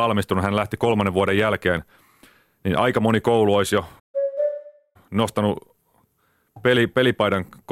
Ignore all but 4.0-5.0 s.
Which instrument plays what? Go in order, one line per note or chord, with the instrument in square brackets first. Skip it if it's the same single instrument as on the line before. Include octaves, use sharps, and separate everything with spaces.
[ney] C#5
D5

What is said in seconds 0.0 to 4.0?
valmistunut, hän lähti kolmannen vuoden jälkeen, niin aika moni koulu olisi jo